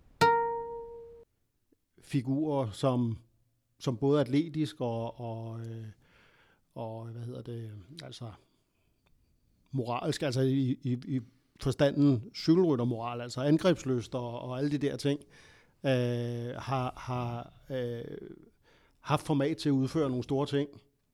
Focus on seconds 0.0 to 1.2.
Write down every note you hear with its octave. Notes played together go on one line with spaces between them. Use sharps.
A#4